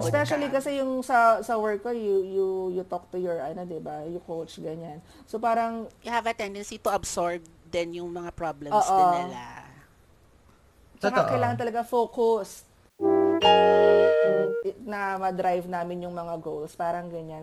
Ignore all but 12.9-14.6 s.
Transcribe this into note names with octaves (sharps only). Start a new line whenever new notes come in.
G2 E4 F4 G4
F#2 F#3 G#4 A#4 D#5 G#5 F7
D#3 F#3 G3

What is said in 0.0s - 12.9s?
Especially kasi yung sa sa work ko, you you you talk to your ano, 'di ba? You coach ganyan. So parang you have a tendency to absorb then yung mga problems Oo. din nila. Tsaka Totoo. kailangan talaga focus